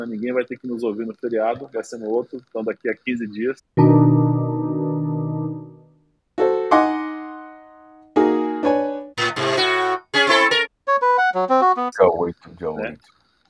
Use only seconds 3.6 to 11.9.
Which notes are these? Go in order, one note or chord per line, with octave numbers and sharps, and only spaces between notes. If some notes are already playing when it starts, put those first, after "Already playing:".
B2 D#3 D4 D#4
F#4 A4 C5
D#4 D#5 F#5 G#5 C6 D6
A#3 D#4 F#4 G#4
D4 B4 C#5 G#5
A2
G#2 C3
A2 F#4
C#4 G#4
C4 E4 A4
A#4
C#5
B4
F#5
F#3
C4
F#4
B3